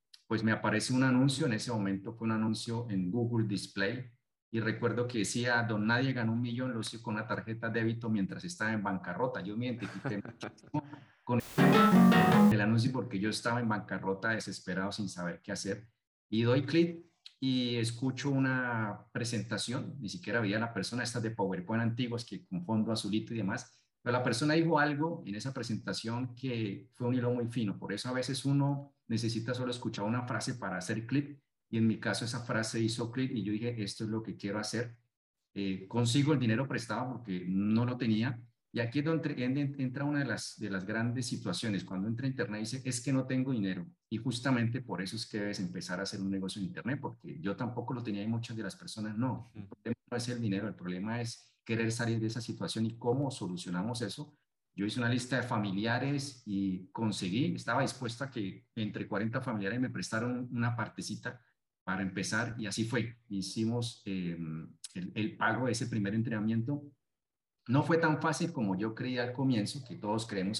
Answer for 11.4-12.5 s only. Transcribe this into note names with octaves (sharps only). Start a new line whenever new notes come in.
D3 F#3 G3 A#3 C4 C#4
G#3 A4 G#5
F#3 A3 A#3
E2 G#2 F3 F#4 A#4
E3 G#3